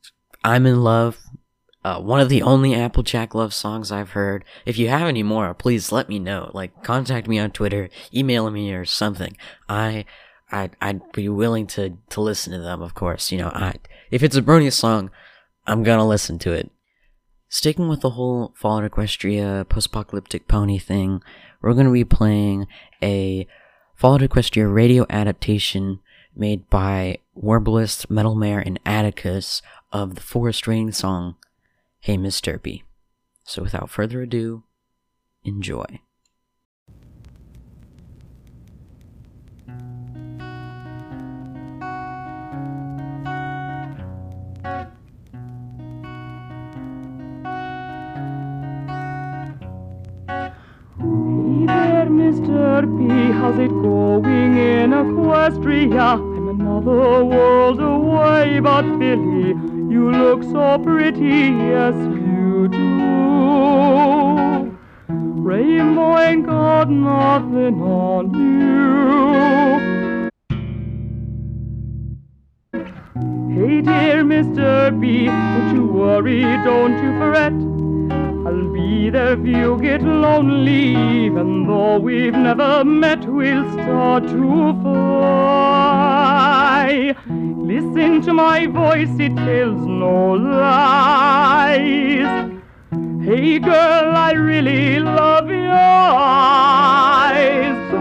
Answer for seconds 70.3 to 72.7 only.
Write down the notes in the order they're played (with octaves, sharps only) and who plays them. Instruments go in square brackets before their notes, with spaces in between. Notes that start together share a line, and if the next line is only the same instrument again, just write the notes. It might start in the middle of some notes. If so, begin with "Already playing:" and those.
[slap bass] C#2 A2 F3 G3